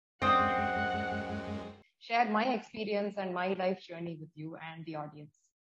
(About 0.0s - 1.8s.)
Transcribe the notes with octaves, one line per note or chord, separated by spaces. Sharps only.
F#2 G#3 C4 D5 F#5 G5 D#6